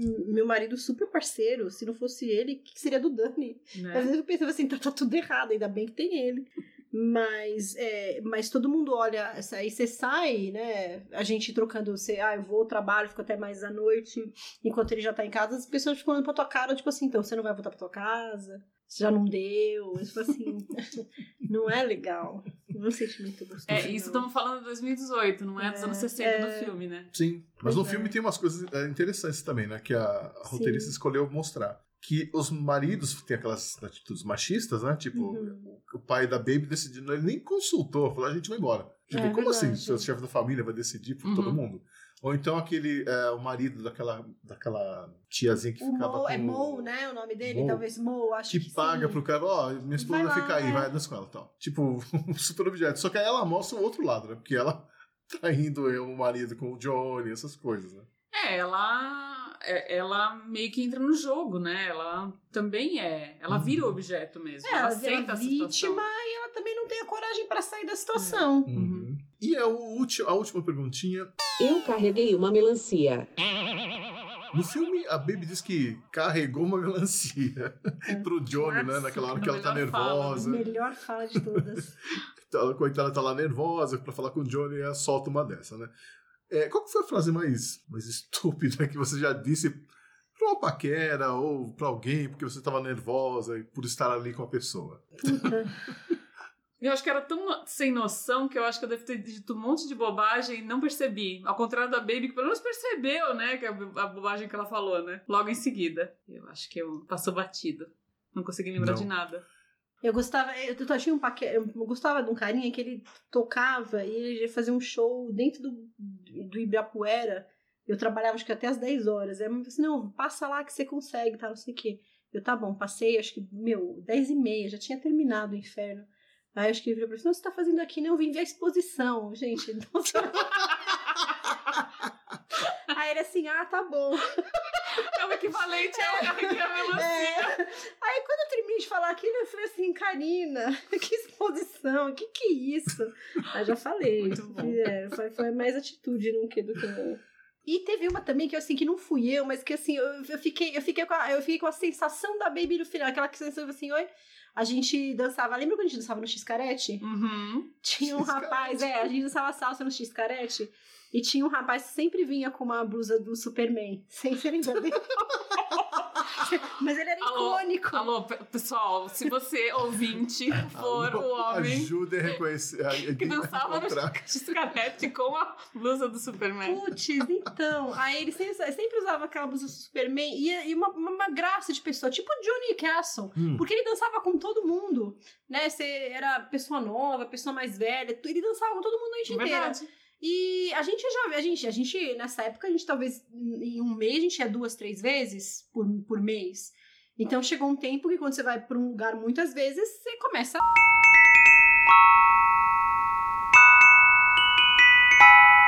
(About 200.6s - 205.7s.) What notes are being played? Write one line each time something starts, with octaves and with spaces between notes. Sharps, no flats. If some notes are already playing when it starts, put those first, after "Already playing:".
Already playing: A#5 E6
C#7 E7
C#7 E7
B6
C#7
D#7
C#7 E7
A#5 C#6 E6
B5 D#6 F#6 C#7 E7
C#7 E7
F#7
D#7 F#7
B6 D#7
C#7
G#5 B5 E6 B6 D#7